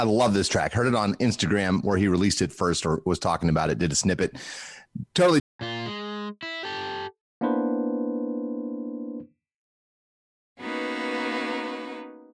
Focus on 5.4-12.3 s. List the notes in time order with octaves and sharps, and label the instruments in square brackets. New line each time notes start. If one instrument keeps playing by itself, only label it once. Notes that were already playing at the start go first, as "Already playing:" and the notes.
[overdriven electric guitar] A#2 F4
G#3
E4
G4 A4
[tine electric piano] A#3 B3 D4 E4 B4 C5
[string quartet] A#3 B3 C#4 D#4 F#4 B4